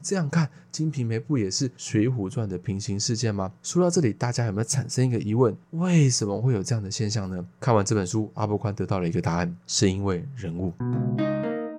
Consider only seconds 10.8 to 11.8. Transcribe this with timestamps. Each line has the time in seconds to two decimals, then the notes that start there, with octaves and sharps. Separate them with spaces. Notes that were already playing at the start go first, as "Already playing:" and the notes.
Already playing: B2
10.93 C#2
11.19 D#4
11.43 A#3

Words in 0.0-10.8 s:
这样看，《金瓶梅》不也是《水浒传》的平行世界吗？说到这里，大家有没有产生一个疑问：为什么会有这样的现象呢？看完这本书，阿波宽得到了一个答案，是因为人物。